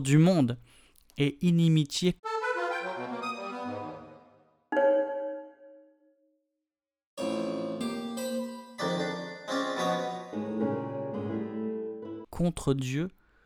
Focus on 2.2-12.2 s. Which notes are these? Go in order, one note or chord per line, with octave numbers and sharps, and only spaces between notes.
A4
B4
F4
G5
F#3
B2
A#3
D#6
G3
B3
G#2
D#2
D#4 C#5
A1 F2 C#5
A#3 G4
C5 B5
F2 D#3 G#3 D5 B5
D4
G#3 C4 C#4 F4 D5
B2 F3 B3 B4 C#5 D#5
D#2 A2 G#3 A3 B3 D#4
A#2 C#3 G3 G#3 C#4 A#4
D2 G#2 D3 G#3 B3
G3 A3 E4
E4 B4